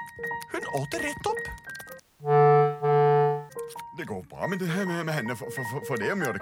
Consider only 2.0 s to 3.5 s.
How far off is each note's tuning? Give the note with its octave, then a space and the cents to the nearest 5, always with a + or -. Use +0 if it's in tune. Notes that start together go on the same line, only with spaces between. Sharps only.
D3 -10
D3 -15